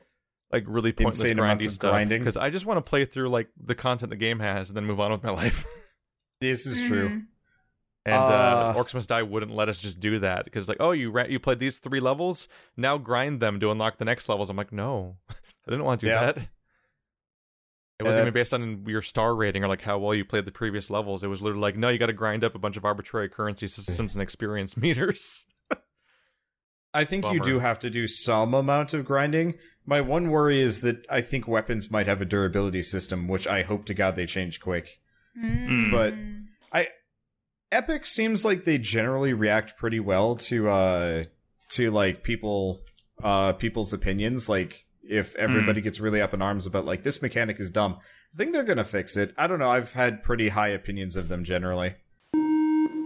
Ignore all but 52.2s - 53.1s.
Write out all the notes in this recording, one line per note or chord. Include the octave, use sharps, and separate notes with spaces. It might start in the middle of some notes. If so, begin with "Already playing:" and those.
D#4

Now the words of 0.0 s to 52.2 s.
like really pointless Insane grindy stuff. Because I just want to play through like the content the game has and then move on with my life. This is true. And uh, Uh, Orcs Must Die wouldn't let us just do that because like, oh, you ra- you played these three levels, now grind them to unlock the next levels. I'm like, no, I didn't want to do Yeah. that. It wasn't even based on your star rating or like how well you played the previous levels. It was literally like, no, you got to grind up a bunch of arbitrary currency systems and experience meters. I think you do have to do some amount of grinding. My one worry is that I think weapons might have a durability system, which I hope to God they change quick. Mm. But- Epic seems like they generally react pretty well to uh to like people uh people's opinions. Like if everybody gets really up in arms about like this mechanic is dumb, I think they're gonna fix it. I don't know. I've had pretty high opinions of them generally.